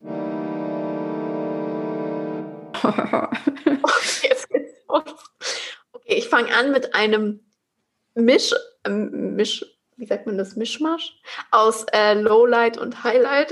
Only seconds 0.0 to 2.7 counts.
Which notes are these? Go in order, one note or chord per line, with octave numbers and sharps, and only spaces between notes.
D3 E3 G3 A3 A#3 D#4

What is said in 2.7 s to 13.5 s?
okay, okay, ich fange an mit einem Misch, äh, Misch, wie sagt man das, Mischmasch aus äh, Lowlight und Highlight.